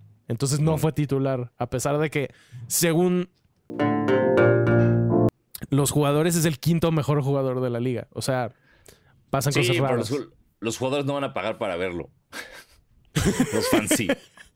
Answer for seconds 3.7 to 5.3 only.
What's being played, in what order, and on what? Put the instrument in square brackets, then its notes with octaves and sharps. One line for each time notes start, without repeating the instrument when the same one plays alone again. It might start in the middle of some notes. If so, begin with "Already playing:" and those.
Already playing: [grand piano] F3 A#3 D4
[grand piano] A2 [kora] D3
[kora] C3
[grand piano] F3 A#3 D4
[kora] A#2
[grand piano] A#1 [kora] A#2
[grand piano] A2 F3 A3 D4